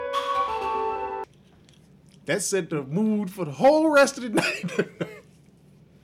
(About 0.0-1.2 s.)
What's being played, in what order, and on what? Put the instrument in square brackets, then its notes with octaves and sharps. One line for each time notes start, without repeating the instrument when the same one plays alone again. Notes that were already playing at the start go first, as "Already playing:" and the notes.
Already playing: [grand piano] B4 C#5
[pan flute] C#6
[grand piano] B4 [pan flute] G5
[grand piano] A4 [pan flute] A5
[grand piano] G4 [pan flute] A5
[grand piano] A4
A4
B4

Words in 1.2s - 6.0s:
That set the mood for the whole rest of the night.